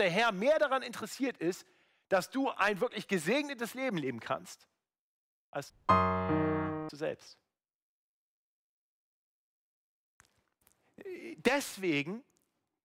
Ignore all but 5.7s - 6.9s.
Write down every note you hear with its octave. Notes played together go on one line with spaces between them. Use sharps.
F#2 C6 D#6
D#3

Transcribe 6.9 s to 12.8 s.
du selbst? Deswegen